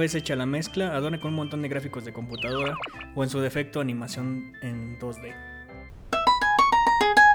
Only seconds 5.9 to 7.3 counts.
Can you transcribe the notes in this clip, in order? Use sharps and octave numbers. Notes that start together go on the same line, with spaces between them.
E5
B5
G#5
C#6
A#5
A#5
G#4
G#5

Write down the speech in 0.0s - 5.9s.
vez hecha la mezcla, adorne con un montón de gráficos de computadora o en su defecto animación en 2D.